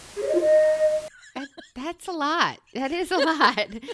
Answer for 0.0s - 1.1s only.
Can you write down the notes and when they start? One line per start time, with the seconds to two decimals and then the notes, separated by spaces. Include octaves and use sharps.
0.17 G#4
0.23 C#5
0.29 D#5
0.35 F4
0.41 D#5